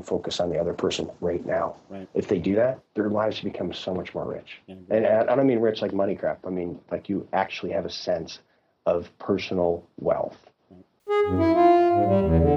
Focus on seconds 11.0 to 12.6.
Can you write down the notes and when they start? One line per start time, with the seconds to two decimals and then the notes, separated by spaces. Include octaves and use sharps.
11.09 G#4
11.26 F#2
11.38 E4
11.54 F4
11.92 G#2
12.05 G3
12.20 E2
12.40 D3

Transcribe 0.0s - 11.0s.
focus on the other person right now. Right. If they do that, their lives become so much more rich. Yeah. And I I don't mean rich like money crap. I mean like you actually have a sense of personal wealth.